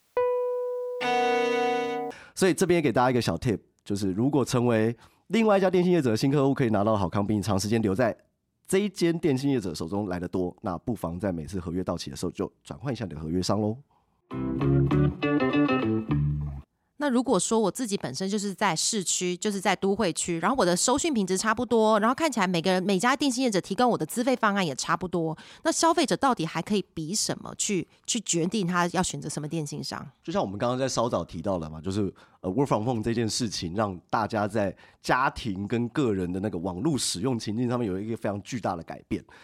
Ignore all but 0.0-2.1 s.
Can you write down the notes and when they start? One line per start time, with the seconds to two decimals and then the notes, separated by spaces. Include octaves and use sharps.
0.17 B4
1.00 D#3 B3 C#4 F#5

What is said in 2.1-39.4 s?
所以这边给大家一个小 tip，就是如果成为 另外一家电信业者的新客户，可以拿到好康，比你长时间留在这一间电信业者手中来的多，那不妨在每次合约到期的时候就转换一下你的合约商喽。那如果说我自己本身就是在市区，就是在都会区，然后我的收讯品质差不多，然后看起来每个人每家电信业者提供我的资费方案也差不多，那消费者到底还可以比什么去去决定他要选择什么电信商？就像我们刚刚在稍早提到的嘛，就是呃，work from home 这件事情，让大家在家庭跟个人的那个网络使用情境上面有一个非常巨大的改变。